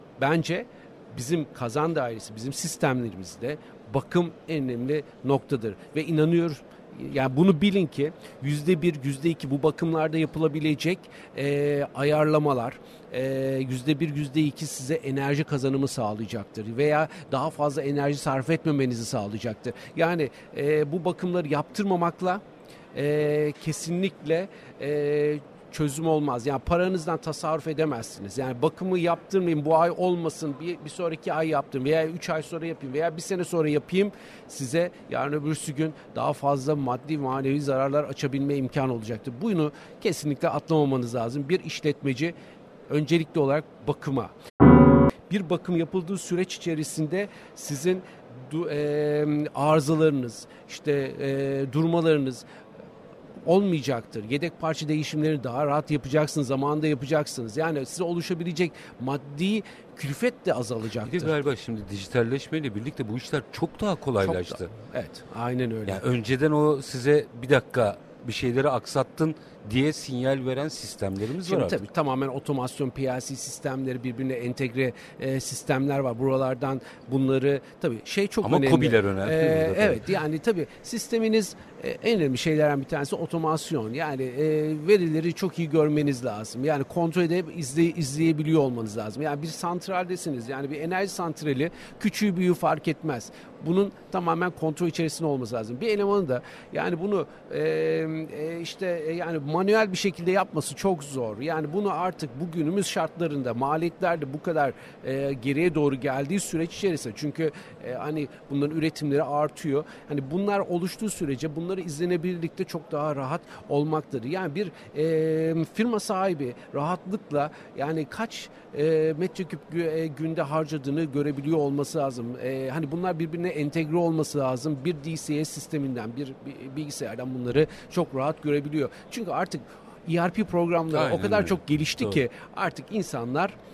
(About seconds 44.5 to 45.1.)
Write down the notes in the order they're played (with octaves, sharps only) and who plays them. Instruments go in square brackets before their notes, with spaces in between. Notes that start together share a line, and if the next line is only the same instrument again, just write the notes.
[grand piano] D#2 C#3 F#3 B3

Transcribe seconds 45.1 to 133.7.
Bir bakım yapıldığı süreç içerisinde sizin e, arızalarınız, işte e, durmalarınız olmayacaktır. Yedek parça değişimlerini daha rahat yapacaksınız, zamanında yapacaksınız. Yani size oluşabilecek maddi külfet de Bir de azalacaktır. galiba şimdi dijitalleşmeyle birlikte bu işler çok daha Çok kolaylaştı. da- evet, aynen öyle. Yani önceden o size bir dakika bir şeyleri aksattın diye sinyal veren sistemlerimiz Şimdi var artık. tabii tamamen otomasyon PLC sistemleri birbirine entegre e, sistemler var. Buralardan bunları tabii şey çok Ama önemli. KOBİ'ler önemli E, burada tabii. evet yani tabii sisteminiz e, en önemli şeylerden bir tanesi otomasyon. Yani e, verileri çok iyi görmeniz lazım. Yani kontrol edip izley, izleyebiliyor olmanız lazım. Yani bir santraldesiniz. Yani bir enerji santrali küçüğü büyüğü fark etmez. Bunun tamamen kontrol içerisinde olması lazım. Bir elemanı da yani bunu e, e, işte e, yani manuel bir şekilde yapması çok zor. Yani bunu artık bugünümüz şartlarında maliyetler de bu kadar e, geriye doğru geldiği süreç içerisinde çünkü e, hani bunların üretimleri artıyor. Hani bunlar oluştuğu sürece bunları izlenebilirlikte çok daha rahat olmaktadır. Yani bir e, firma sahibi rahatlıkla yani kaç e, metreküp e, günde harcadığını görebiliyor olması lazım. E, hani bunlar birbirine entegre olması lazım. Bir DCS sisteminden, bir bilgisayardan bunları çok rahat görebiliyor. Çünkü artık ERP programları Aynen o kadar öyle. çok gelişti Doğru. ki artık insanlar